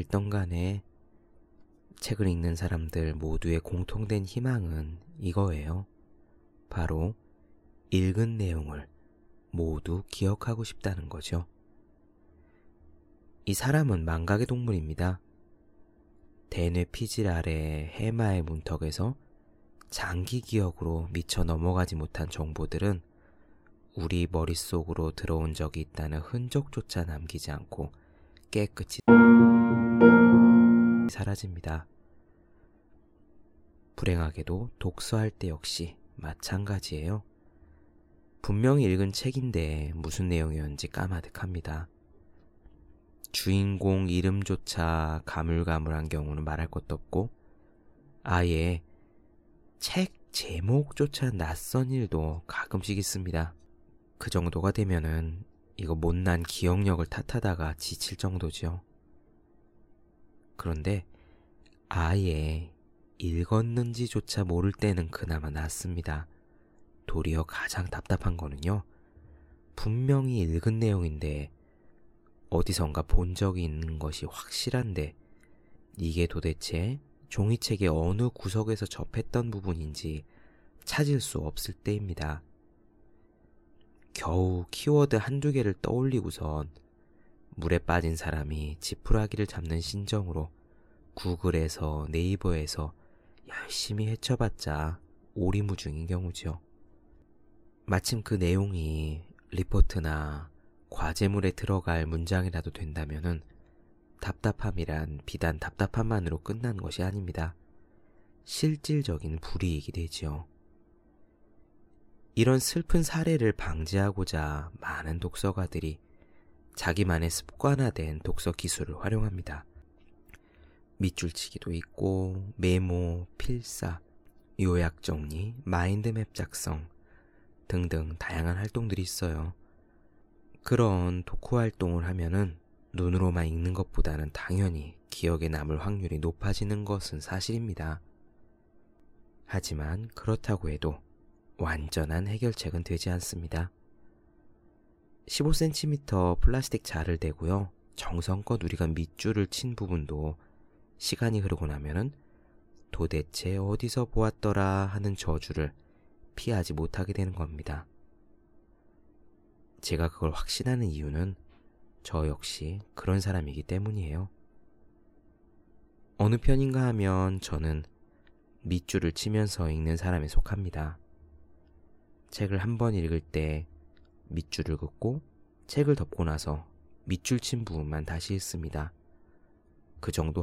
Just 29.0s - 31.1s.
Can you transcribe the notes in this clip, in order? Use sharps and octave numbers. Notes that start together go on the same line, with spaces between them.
A#2 A#3 A#4
A#2
A#2
F3 A#3 A#4
A#2